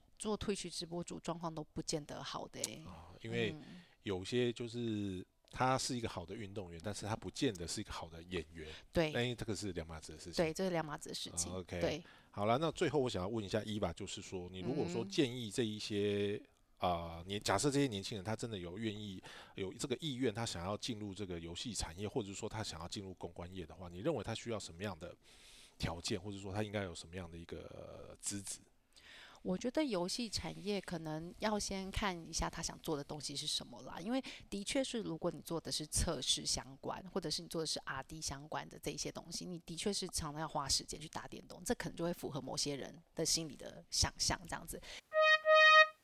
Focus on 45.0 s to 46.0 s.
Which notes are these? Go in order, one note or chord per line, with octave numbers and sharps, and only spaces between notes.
D#5
D#5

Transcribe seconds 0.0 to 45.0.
做退去直播主状况都不见得好的哎。啊，因为有些就是他是一个好的运动员，但是他不见得是一个好的演员，对因为这个是两码子的事情。对，这是两码子的事情。啊，OK 对，好了，那最后我想要问一下伊娃，就是说，你如果嗯说建议这一些 啊、年假设这些年轻人他真的有愿意有这个意愿，他想要进入这个游戏产业，或者说他想要进入公关业的话，你认为他需要什么样的条件，或者说他应该有什么样的一个资质？我觉得游戏产业可能要先看一下他想做的东西是什么啦，因为的确是，如果你做的是测试相关，或者是你做的是 R&D 相关的这一些东西，你的确是常常要花时间去打电动，这可能就会符合某些人的心理的想象这样子。